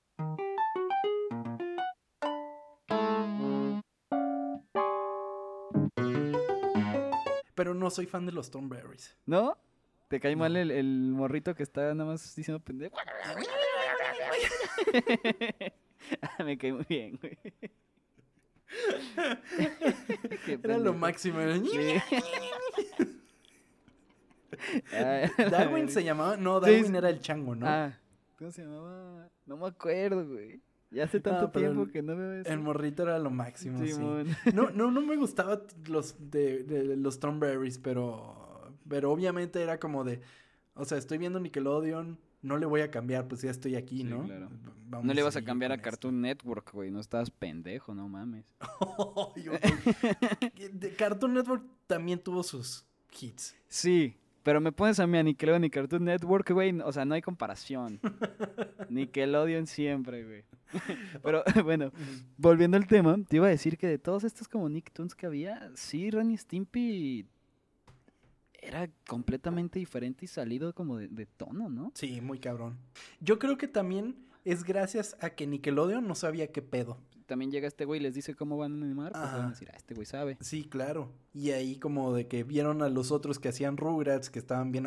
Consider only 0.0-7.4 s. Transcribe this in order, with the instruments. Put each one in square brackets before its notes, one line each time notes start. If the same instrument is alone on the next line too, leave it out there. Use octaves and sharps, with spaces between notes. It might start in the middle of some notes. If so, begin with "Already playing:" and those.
[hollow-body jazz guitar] D#3
G4
A5
F#4
G5
G#4
A#2
A#2
F4
F#5
[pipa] D4 B5
[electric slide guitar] G#3 [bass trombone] A3 [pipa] E4
[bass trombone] C#3
[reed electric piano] C#4 D5 F5 F#5
G4 D5 G#5 C6 C#6 D#6
G#2 D3 G3 G#3 C#4 D#4
[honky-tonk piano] B2
D3
B4
G4
G4
G#2
C#4
A5
C#5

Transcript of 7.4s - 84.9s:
Pero no soy fan de los Thornberries. ¿No? ¿Te cae mal el, el morrito que está nada más diciendo pendejo? Ah, Me cae muy bien, güey. Era lo máximo. Sí. Ah, Darwin se llamaba. No, Darwin sí. era el chango, ¿no? Ah, ¿cómo se llamaba? No me acuerdo, güey. Ya hace tanto No, pero tiempo que no veo eso. El morrito era lo máximo, sí. No, no, no me gustaba los de, de los Thornberrys, pero, pero obviamente era como de, o sea, estoy viendo Nickelodeon, no le voy a cambiar, pues ya estoy aquí, Sí, ¿no? claro. Vamos No le vas a cambiar a esto. Cartoon Network, güey. No estabas pendejo, no mames. Cartoon Network también tuvo sus hits. Sí, pero me pones a mí a Nickelodeon y Cartoon Network, güey. O sea, no hay comparación. Nickelodeon siempre, güey. pero bueno, volviendo al tema, te iba a decir que de todos estos como Nicktoons que había, sí, Ren y Stimpy era completamente diferente y salido como de, de tono, ¿no? Sí, muy cabrón. Yo creo que también es gracias a que Nickelodeon no sabía qué pedo. También llega este güey y les dice cómo van a animar, pues Ajá. van a decir, ah, este güey sabe. Sí, claro. Y ahí como de que vieron a los otros que hacían Rugrats, que estaban bien